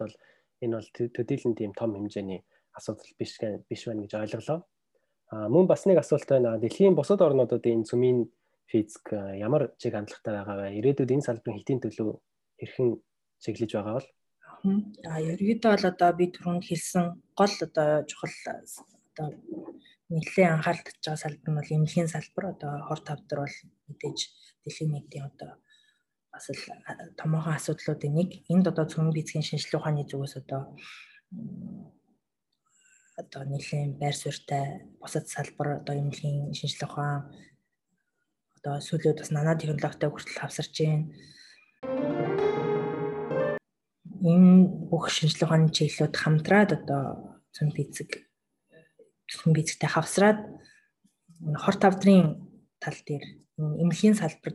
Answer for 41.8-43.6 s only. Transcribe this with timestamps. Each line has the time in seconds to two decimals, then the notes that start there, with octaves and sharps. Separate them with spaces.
41.83 D#2 C4
41.97 D#3 D4
42.10 F4
42.19 D#3
42.25 G4
42.38 D#2 G#4
42.56 D#3
42.75 D#3
42.93 D#3
43.12 D#2
43.30 D#3 C5
43.40 D5